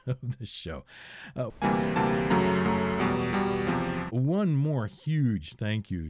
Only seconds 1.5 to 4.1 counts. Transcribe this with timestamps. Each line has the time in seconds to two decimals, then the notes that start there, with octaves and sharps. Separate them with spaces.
1.62 D2 C3 E3 G3 A#3 G#5
1.96 D2 C3 E3 G3 A#3 A5
2.30 F#2 C#3 F#3 A3 A#5
2.65 F#2 C#3 F#3 A3
2.99 E2 B2 G3
3.33 E2 B2 G3
3.67 E2 C3 F3